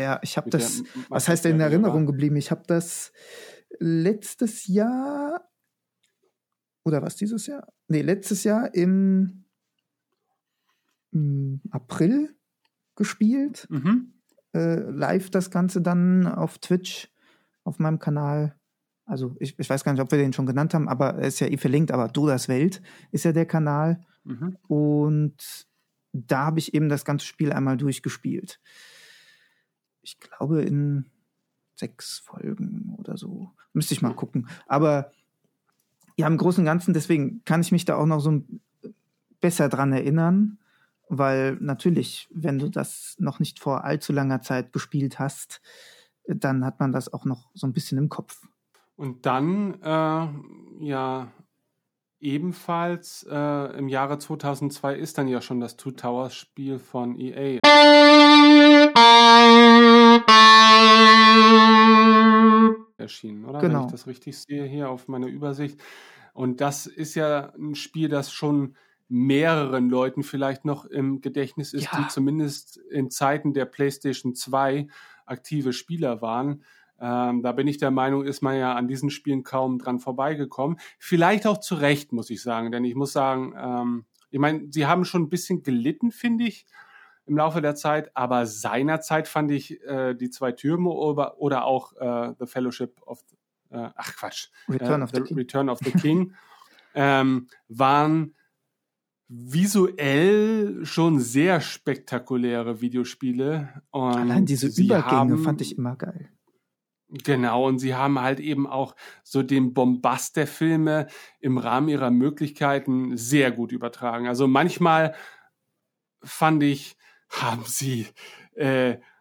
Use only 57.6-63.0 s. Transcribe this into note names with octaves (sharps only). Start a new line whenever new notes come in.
D4
A#3
A3